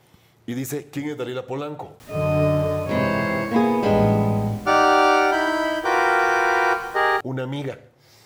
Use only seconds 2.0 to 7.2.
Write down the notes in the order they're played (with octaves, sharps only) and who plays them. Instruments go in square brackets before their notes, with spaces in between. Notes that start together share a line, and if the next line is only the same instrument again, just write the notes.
[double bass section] F#2 D3 [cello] D#5
[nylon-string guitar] G#2 E3 [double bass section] C3 [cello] C5 C#5
[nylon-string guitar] A#3 E4 G#4 [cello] B3
[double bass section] A1 G#2 [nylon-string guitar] G3 G#3 D4
[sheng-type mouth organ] D#4 G4 D5 F#5 D6 F6
D#4 E4 B5 G6
F4 F#4 A#4 B4 G5 D6
G4 G#4 A#4 D#5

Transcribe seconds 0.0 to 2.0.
y dice, ¿quién es Dalila Polanco?